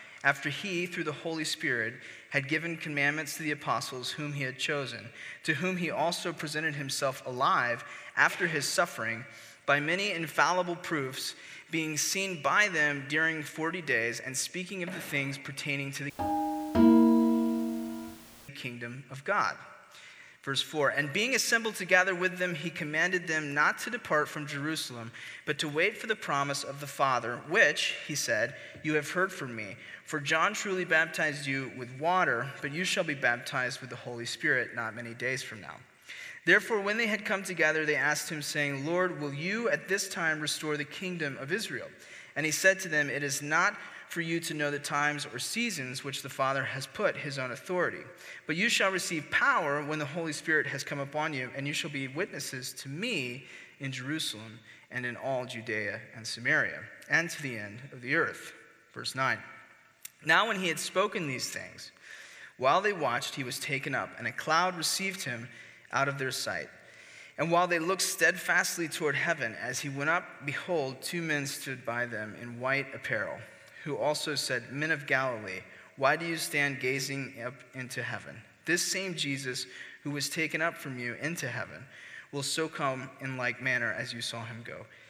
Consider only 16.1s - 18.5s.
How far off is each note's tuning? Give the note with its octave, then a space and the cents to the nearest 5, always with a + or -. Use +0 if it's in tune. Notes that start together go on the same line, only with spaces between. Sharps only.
D#4 -25 G#5 -35
A#3 +0 E4 -15